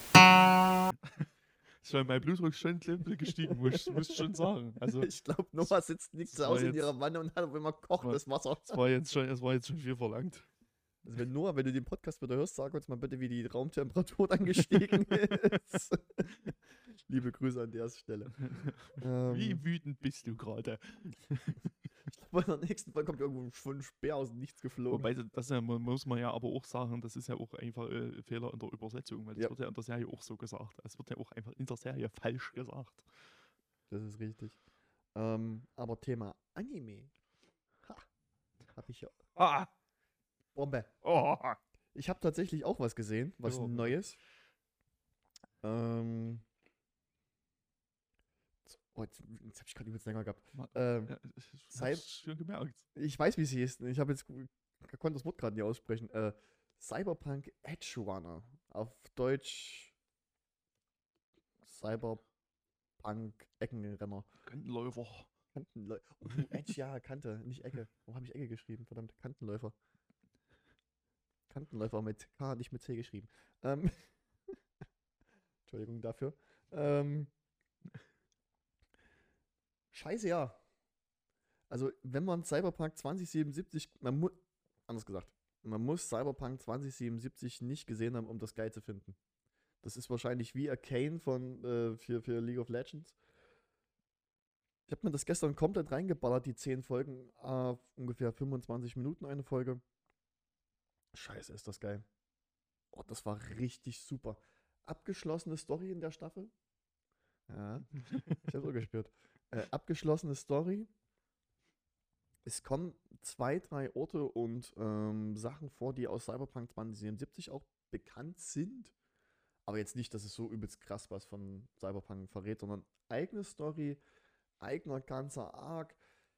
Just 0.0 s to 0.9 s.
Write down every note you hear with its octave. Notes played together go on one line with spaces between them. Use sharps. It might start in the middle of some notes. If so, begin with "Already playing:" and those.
F#3